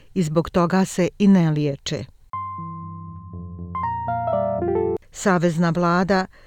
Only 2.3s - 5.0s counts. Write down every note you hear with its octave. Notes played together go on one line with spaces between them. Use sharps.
G2 C6
E3
G2
F2
F2
F2
C6
A#2 A#5
A#2 F5
E5
G3 D5
F2 F4
G4
A4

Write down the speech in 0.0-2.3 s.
i zbog toga se i ne liječe.